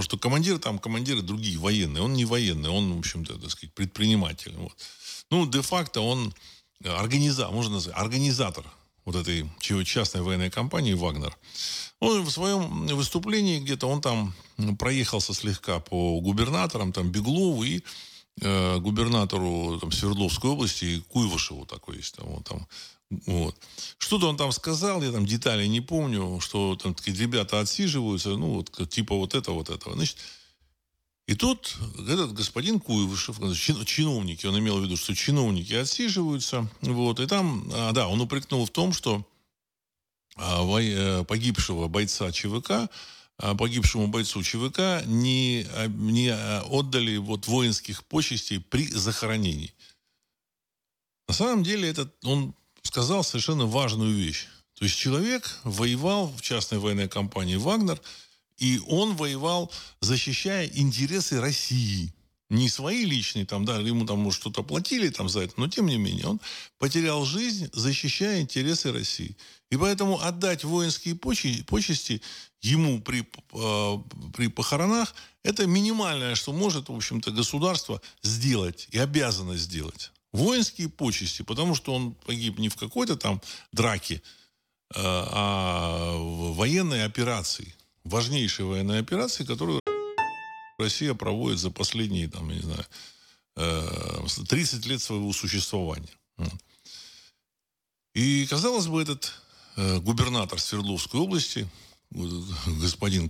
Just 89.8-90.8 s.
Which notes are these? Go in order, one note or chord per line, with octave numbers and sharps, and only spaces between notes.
G#4
A5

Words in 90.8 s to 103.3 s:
Россия проводит за последние, там, не знаю, 30 э, лет своего существования. И, казалось бы, этот э, губернатор Свердловской области, господин